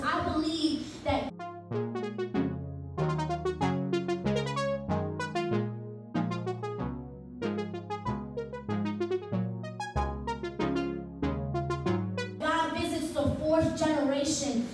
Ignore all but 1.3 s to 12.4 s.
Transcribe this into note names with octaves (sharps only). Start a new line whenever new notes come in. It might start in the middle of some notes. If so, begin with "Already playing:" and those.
Already playing: G#2 F3
F4
A#2 G#3
F#4
G#4
F#4
F2 C#3 G#3 F#4
D#2 D#3 F#3 F4
F4
D#4
F4
F#4
F#2 C#3 F#3 G#4
F4
F4
C#2 C#3 G#3
A#4
B4
C#5
F#2 D#3 G#3
B4
F4
A#2 G#3
A#2 F3 G#3 D#4
F4
F#4
G#4
C#2 B2 F#3
G#2 F3 G#3 A#4
G#4
F4
G#4
C#2 B2 G#3 B4
A#4
B4
G#2 F3 G#3 G#4
D#4
F4
F#4
G#4
A#2 F#3
D#5
G#5
C#2 B2 G#3 G#5
A#4
F4
C#2 C#3 F3 G#3 D#4
F4
D#2 C#3 G#3
F4
F4
G#2 F#3 F4
B4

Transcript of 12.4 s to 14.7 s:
God visits the fourth generation.